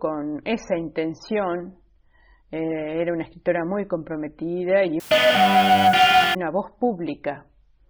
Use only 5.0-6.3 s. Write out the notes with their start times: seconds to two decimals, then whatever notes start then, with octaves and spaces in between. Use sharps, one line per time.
5.11 B3 D4 D#5
5.35 G2 F#5
5.93 F4 G4